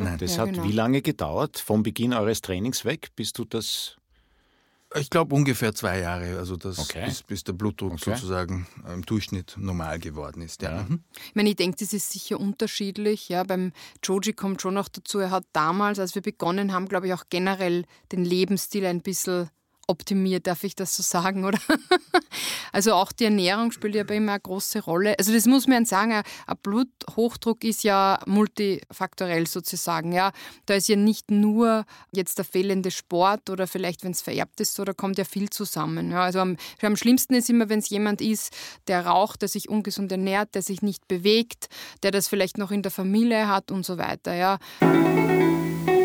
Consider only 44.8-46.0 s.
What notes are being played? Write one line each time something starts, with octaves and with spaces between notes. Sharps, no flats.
E2 E3 A3 C#4 F#4
E4
F#4
A4
F#4
E4
F#4